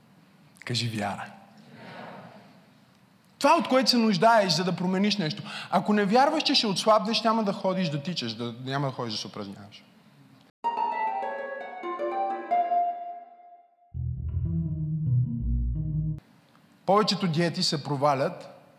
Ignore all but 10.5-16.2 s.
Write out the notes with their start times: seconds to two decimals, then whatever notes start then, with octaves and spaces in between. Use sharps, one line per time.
10.64 A#5
10.77 A5
10.92 E5
11.07 G5
11.22 C#5
11.38 C#5
11.61 F#5
11.83 F4
11.99 D5
12.11 G5
12.30 E4
12.51 F5
13.94 E1
14.17 D#1
14.32 F1
14.45 E3
14.65 D#3
15.06 B2
15.26 A#3
15.40 A#1
15.75 D#3
15.94 D#3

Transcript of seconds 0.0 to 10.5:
Кажи вяра. Това, от което се нуждаеш, за да промениш нещо. Ако не вярваш, че ще отслабнеш, няма да ходиш да тичаш, да, няма да ходиш да се упражняваш.